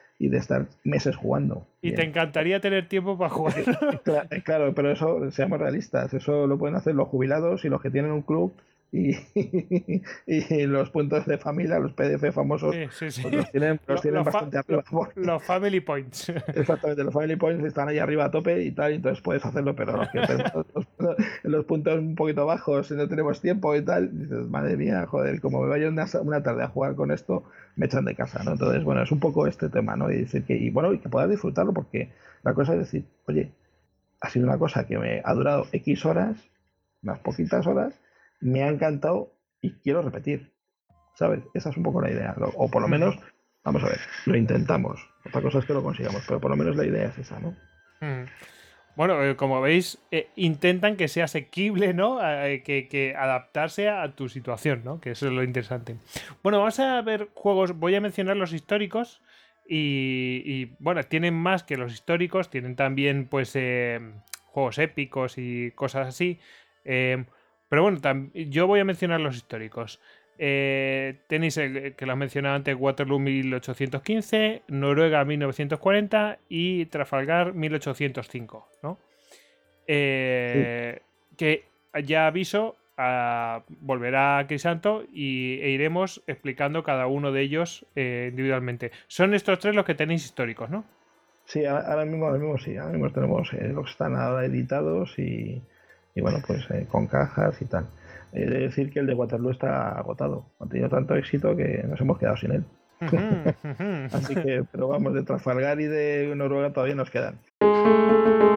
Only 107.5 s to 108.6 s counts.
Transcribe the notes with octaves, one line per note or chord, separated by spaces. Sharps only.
G#3
A3
A3
A3
G#3